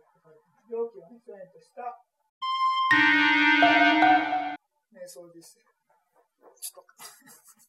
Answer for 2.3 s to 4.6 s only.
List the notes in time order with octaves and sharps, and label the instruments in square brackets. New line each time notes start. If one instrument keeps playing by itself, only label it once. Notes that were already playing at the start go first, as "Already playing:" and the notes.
[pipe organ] C6
[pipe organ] D4 D#4 [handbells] A#6
[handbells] F5
F#5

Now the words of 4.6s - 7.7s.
瞑想実践。ちょっと、